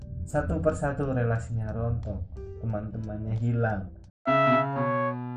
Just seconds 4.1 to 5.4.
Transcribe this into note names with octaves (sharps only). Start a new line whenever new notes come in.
C#3 E5
B2
C#3
B2 C#5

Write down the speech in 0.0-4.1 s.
satu persatu relasinya rontok teman-temannya hilang